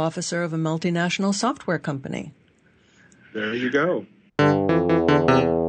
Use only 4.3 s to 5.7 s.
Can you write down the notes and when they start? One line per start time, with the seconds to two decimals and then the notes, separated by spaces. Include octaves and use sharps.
4.39 G2 D3
4.69 F2 E3
4.89 E3
4.99 E2
5.08 D3
5.28 C3